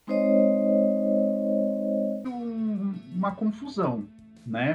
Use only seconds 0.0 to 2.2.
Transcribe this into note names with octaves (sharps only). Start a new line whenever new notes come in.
G#3 C4 D#4 C5 C#5 D#5